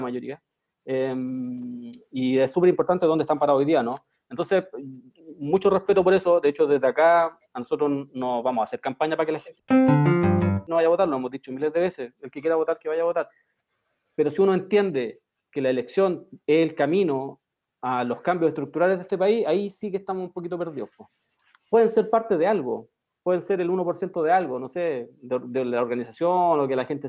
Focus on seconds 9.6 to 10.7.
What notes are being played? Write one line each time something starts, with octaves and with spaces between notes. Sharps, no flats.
C4
D3
F3
G2
G2